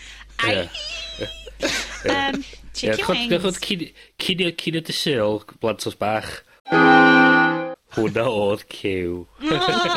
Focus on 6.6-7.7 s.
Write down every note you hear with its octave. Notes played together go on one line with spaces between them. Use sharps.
E3 C4 D4 G#4 G5 D#6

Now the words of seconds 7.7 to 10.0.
Hwnna oedd Cyw.